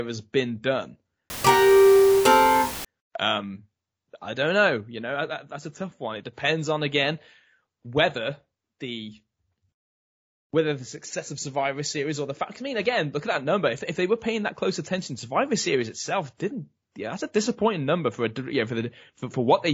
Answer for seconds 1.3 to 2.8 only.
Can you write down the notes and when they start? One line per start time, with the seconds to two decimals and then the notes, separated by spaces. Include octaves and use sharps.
1.44 G4 A#4 F#5
2.25 C4 A4 A#4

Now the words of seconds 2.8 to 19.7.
Um, I don't know. You know, that, that's a tough one. It depends on again whether the whether the success of Survivor Series or the fact. I mean, again, look at that number. If if they were paying that close attention, Survivor Series itself didn't. Yeah, that's a disappointing number for a you know, for the for, for what they